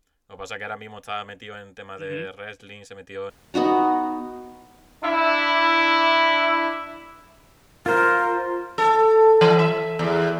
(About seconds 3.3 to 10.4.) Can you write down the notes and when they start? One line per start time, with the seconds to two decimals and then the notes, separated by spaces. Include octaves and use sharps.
3.54 B3 D#4 F#4 A#5
5.04 D4 E4
7.86 F4 A#4 C5
8.78 A4
9.41 E3
9.59 E5
9.99 E2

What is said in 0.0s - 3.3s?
Lo que pasa es que ahora mismo está metido en temas de wrestling, se metió